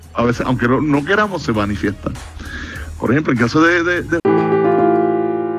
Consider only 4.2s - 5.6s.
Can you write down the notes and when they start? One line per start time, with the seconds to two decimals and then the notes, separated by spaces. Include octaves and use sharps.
4.25 A2 E3 G4
4.38 G4
4.52 G4
4.64 F4
4.78 A2 F4